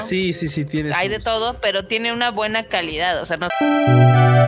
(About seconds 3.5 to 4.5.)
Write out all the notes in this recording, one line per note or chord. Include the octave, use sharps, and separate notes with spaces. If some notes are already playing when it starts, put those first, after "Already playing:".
Already playing: E5 G5
D4
B2
B2 D5 F#5